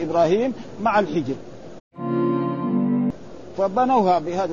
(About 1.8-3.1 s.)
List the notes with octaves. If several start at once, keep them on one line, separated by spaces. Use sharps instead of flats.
C#3 F3 A#3 D4 F4
D3 G3 B3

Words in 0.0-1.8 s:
إبراهيم مع الحجر.